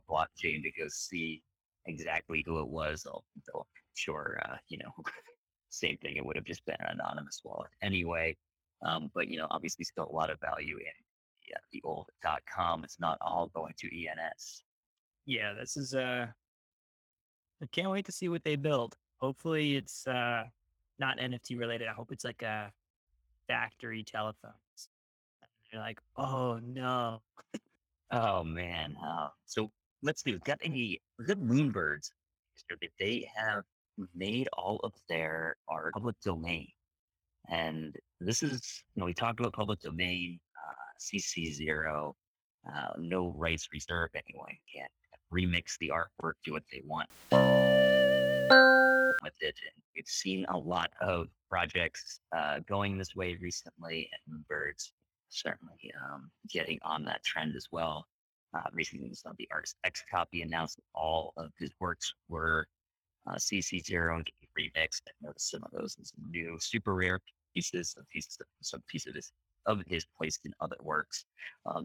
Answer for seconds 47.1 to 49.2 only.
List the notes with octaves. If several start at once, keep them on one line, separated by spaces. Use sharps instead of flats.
C2 D5
C4 F6 G6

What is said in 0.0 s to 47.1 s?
blockchain to go see exactly who it was. Though, sure, uh, you know, same thing. It would have just been an anonymous wallet anyway. Um, but you know, obviously, still a lot of value in the, uh, the old .com. It's not all going to ENS. Yeah, this is uh I can't wait to see what they build. Hopefully it's uh not NFT related. I hope it's like a factory telephones. You're like, oh no. Oh man. Uh, so let's see. We've got any good Moonbirds. They have made all of their art public domain. And this is, you know, we talked about public domain, uh, CC zero, uh, no rights reserved. Anyone can remix the artwork, do what they want